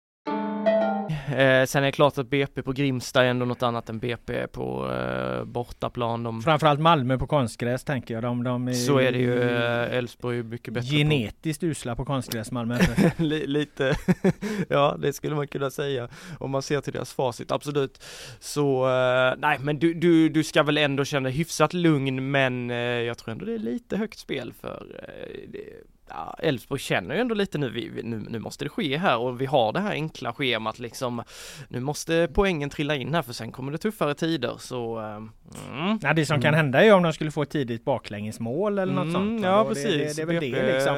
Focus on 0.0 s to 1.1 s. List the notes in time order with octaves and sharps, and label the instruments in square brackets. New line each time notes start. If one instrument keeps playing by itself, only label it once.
[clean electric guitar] G#3 A4 [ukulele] D4
[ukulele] B4 D#5 E5
A#4 D#5 G5